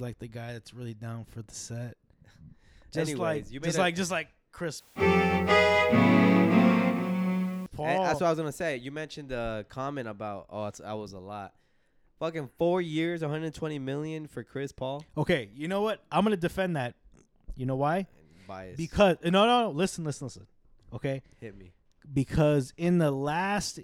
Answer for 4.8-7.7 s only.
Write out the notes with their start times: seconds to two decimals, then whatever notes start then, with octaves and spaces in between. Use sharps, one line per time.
4.97 F2 F#3 G4 A4
5.47 G#4 B4 D#5
5.91 A2 C#3 F#3 A3 B3 E4
6.49 F3 F#3 A3 A#3 C4
6.96 F#3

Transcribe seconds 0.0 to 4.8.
like the guy that's really down for the set. Just Anyways, like, just a- like, just like Chris